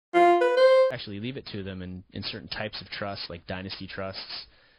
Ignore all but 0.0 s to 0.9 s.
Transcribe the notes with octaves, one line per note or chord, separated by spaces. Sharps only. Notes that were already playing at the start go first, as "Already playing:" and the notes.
F4
B4
C5